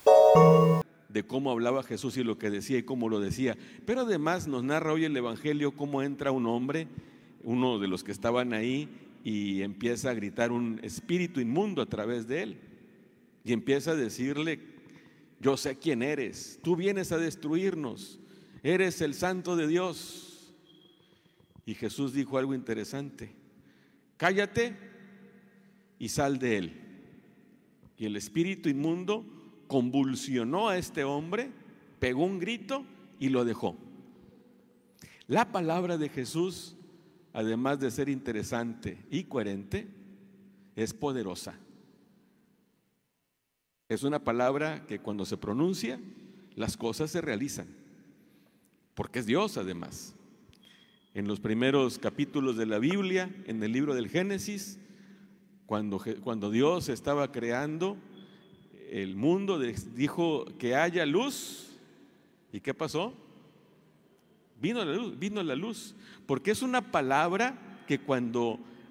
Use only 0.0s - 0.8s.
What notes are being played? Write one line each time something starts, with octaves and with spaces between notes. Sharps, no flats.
A4 C#5 D#5 F#5 A#5
E3 A#4 C#6